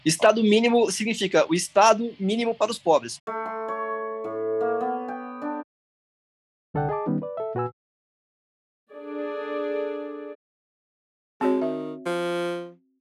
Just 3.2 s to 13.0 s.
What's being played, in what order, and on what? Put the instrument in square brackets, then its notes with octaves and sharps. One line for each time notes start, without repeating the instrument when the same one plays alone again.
[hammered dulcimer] A3
C6
C#5
A2
A#3
B3
G5
D4
[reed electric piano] C2 D3 A4 D5 F#5 G5
G#4 D#5 A5 D6
D#3 G3 B3 C#4 D#4
B4 D5
A4 E5
A#2 F#4 B4 G#5 E6
[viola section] D4 G#4 A4 D5
[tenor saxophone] G#3 [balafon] C4 F#4 C#5
[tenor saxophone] D#3 [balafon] E5
[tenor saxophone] F3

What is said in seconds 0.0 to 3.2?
Estado mínimo significa o estado mínimo para os pobres.